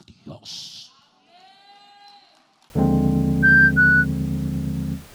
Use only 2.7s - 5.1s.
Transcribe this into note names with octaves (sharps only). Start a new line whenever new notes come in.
D#2 D3 F3 G#3 C4
G6
F#6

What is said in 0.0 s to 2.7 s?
a Dios.